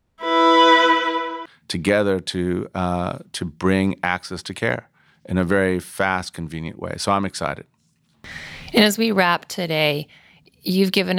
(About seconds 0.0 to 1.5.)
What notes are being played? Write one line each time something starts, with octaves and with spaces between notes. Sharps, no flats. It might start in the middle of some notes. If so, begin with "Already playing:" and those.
E4 B4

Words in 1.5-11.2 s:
together to uh, to bring access to care in a very fast, convenient way. So I'm excited. And as we wrap today, you've given